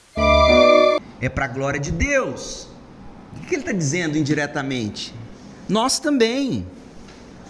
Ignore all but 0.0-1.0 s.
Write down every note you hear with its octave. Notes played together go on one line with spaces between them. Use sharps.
D2 D#5 E5 B5 D6 C7
B3 D#4 F#4 D5